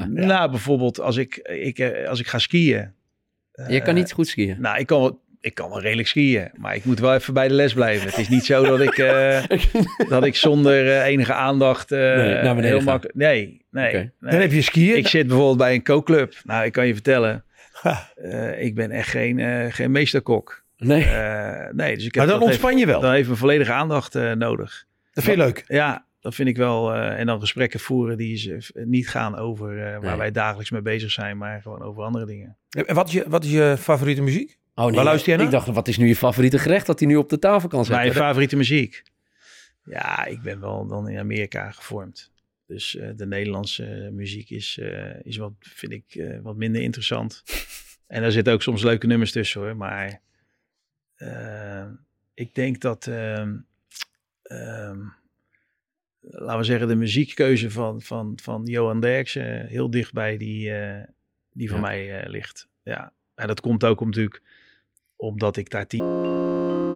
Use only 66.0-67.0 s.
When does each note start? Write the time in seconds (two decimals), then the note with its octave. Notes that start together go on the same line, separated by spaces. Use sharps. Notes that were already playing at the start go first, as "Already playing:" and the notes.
Already playing: F3 C#4 G#4 D#5
66.25 C#4
66.70 D#4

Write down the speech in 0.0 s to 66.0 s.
Ja. Nou, bijvoorbeeld als ik, ik, eh, als ik ga skiën. Je kan niet goed skiën. Nou, ik kan, wel, ik kan wel redelijk skiën, maar ik moet wel even bij de les blijven. Het is niet zo dat ik, eh, dat ik zonder enige aandacht eh, Nee, naar beneden heel ga. makkelijk... Nee, nee, nee. Dan heb je skiën. Ik zit bijvoorbeeld bij een kookclub. Nou, ik kan je vertellen, eh, ik ben echt geen, eh, geen meesterkok. Nee. Eh, nee, dus ik heb maar dan ontspan je wel. Dan heeft mijn volledige aandacht eh, nodig. Dat vind je leuk. Ja, dat vind ik wel. eh, en dan gesprekken voeren die ze niet gaan over eh, waar Nee. wij dagelijks mee bezig zijn, maar gewoon over andere dingen. En wat is je, wat is je favoriete muziek? Oh, nee. Waar luister jij naar? Ik dacht, wat is nu je favoriete gerecht dat hij nu op de tafel kan zetten? Mijn favoriete muziek? Ja, ik ben wel dan in Amerika gevormd. Dus eh, de Nederlandse muziek is, eh, is wat, vind ik, eh, wat minder interessant. En daar zitten ook soms leuke nummers tussen hoor. Maar ik denk dat, ehm, ehm, laten we zeggen, de muziekkeuze van, van, van Johan Derksen heel dichtbij die, eh, die van Ja. mij eh, ligt. Ja, en dat komt ook om, natuurlijk omdat ik daar tien